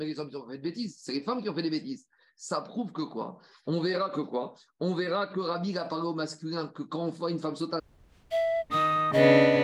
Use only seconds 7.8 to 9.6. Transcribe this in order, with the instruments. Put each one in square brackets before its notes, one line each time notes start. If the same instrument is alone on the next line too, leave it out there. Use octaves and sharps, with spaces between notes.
[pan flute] E5
[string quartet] D#3 [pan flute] D#6
[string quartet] C#3 B3 D4 [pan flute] D#5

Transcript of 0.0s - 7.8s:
Mais les hommes qui ont fait des bêtises, c'est les femmes qui ont fait des bêtises. Ça prouve que quoi? On verra que quoi? On verra que Rabbi a parlé au masculin que quand on voit une femme sota,